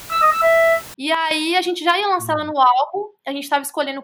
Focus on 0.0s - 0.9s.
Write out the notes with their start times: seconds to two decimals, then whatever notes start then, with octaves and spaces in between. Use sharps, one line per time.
0.12 E6
0.22 D#5
0.32 E6
0.42 E5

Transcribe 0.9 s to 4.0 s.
E aí a gente já ia lançar ela no álbum, a gente estava escolhendo o